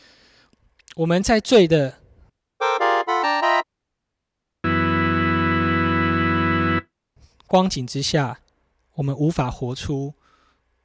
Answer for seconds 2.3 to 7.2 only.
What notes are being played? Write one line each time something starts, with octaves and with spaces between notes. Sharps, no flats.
A4 A#4 C5 G5 D6
F4 G4 G#4 A#4 D5 F5
F4 A4 F#5 B5
D4 G5 A5 A#5
F4 D#5 E5 G5 A#5 B5
F#2 E3 B3 E4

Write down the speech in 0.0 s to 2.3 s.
我们在罪的